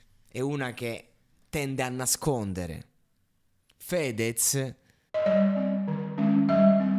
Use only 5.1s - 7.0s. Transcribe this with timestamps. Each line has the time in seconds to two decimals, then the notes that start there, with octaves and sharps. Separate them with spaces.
5.14 D#5
5.26 G3 D5
5.56 C4
5.88 D#3
6.18 G#3 C#4
6.49 G3 E5
6.80 C4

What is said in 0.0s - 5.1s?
è una che tende a nascondere. Fedez,